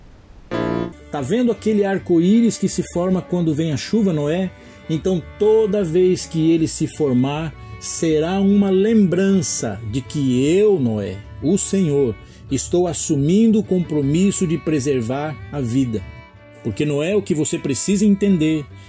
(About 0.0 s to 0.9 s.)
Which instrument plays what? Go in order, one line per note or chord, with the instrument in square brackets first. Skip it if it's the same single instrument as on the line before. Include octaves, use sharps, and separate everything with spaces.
[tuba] A#1 [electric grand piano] F3 E4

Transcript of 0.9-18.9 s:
tá vendo aquele arco-íris que se forma quando vem a chuva, Noé? Então toda vez que ele se formar, será uma lembrança de que eu, Noé, o Senhor, estou assumindo o compromisso de preservar a vida. Porque não é o que você precisa entender,